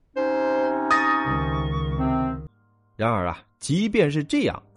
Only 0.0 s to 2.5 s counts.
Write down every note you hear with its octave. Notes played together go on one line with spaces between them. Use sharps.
C3 C#4 D#4 C5
C#6 D#6 A6 A#6
C#2 D#3
C3 C4